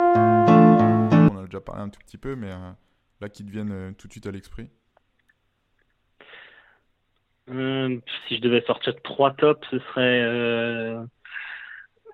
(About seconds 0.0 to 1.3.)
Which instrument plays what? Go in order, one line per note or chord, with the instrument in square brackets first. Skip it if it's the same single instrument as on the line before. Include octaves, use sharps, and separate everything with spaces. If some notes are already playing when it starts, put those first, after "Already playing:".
Already playing: [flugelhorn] F4
[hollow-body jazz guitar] A2
E3 A3 D4
A2
E3 A3 D4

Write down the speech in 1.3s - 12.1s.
On a déjà parlé un tout petit peu, mais euh, là, qui te viennent tout de suite à l'esprit. si je devais sortir trois tops, ce serait